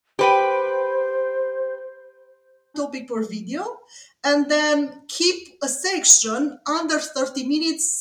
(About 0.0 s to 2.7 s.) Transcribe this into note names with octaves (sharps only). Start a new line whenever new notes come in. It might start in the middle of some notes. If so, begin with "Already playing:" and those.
G4 B4 C5 G5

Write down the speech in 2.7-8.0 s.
topic per video and then keep a section under 30 minutes